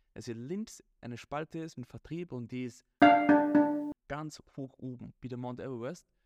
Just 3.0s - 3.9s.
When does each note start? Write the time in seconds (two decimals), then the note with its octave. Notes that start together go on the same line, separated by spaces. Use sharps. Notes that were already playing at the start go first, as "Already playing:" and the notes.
3.02 D4 F5
3.29 D4
3.55 D4